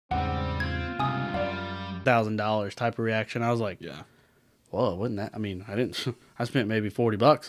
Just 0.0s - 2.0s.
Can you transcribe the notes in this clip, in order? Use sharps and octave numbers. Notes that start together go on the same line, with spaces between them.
E2 G#2 C#3 G3 C4 G4 F#5
C4 F4 G#6
C#2 G2 C3 G#5 D#6
F#2 G3 D5 F5